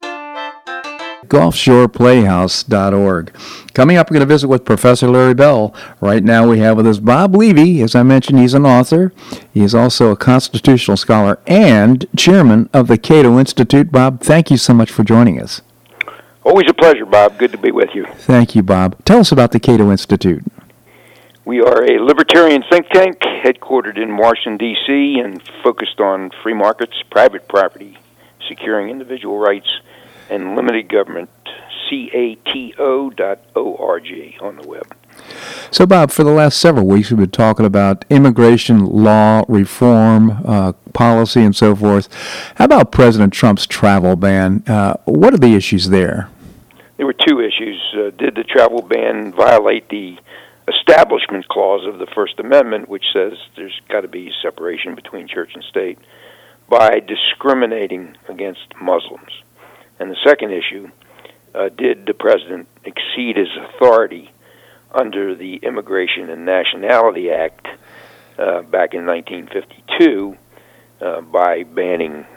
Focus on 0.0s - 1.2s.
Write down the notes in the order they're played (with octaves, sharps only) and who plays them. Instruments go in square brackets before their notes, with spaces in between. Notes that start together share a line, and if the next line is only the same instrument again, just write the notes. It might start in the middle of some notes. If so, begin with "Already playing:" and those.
[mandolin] D4 [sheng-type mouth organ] F4
[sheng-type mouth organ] C5 E5 A5
[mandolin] C4 [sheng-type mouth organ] F4
[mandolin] D4
[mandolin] E4 [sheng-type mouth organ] C5 E5 A5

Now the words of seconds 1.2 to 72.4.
gulfshoreplayhouse.org. Coming up, we're going to visit with Professor Larry Bell. Right now, we have with us Bob Levy. As I mentioned, he's an author. He is also a constitutional scholar and chairman of the Cato Institute. Bob, thank you so much for joining us. Always a pleasure, Bob. Good to be with you. Thank you, Bob. Tell us about the Cato Institute. We are a libertarian think tank headquartered in Washington, D.C., and focused on free markets, private property, securing individual rights, and limited government. C-A-T-O.org on the web. So, Bob, for the last several weeks, we've been talking about immigration law reform, uh, policy, and so forth. How about President Trump's travel ban? Uh, what are the issues there? There were two issues. Uh, did the travel ban violate the establishment clause of the First Amendment, which says there's got to be separation between church and state, by discriminating against Muslims? And the second issue, uh, did the president exceed his authority under the Immigration and Nationality Act uh, back in 1952 uh, by banning